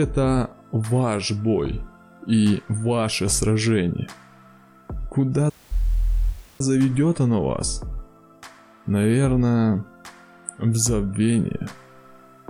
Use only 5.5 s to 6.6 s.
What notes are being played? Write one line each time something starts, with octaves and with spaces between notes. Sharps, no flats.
E1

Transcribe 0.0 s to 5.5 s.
это ваш бой и ваше сражение. Куда